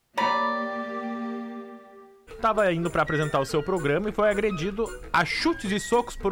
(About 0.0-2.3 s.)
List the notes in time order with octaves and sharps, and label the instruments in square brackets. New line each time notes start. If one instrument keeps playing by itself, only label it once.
[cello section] A#3 G4 [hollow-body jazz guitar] C#5 A#5 B5 [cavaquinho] D5